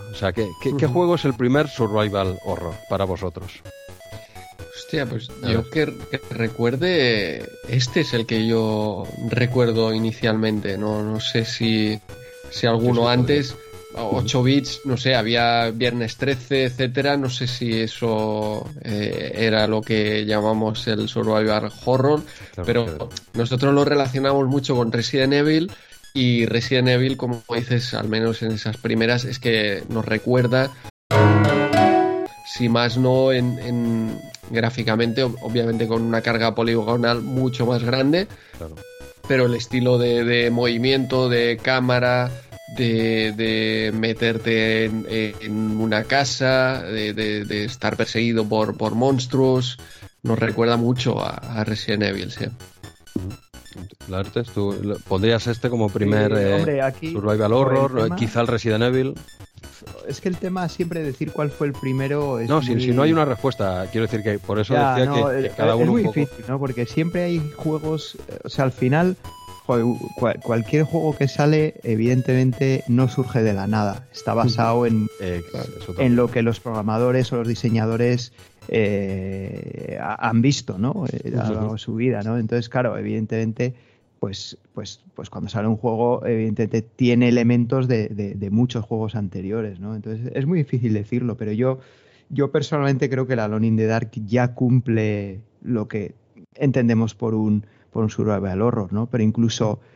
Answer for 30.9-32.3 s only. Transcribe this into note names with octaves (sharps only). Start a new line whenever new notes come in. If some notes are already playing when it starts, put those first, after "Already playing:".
G#2 C#3 E3
D3 D4
E4 F#4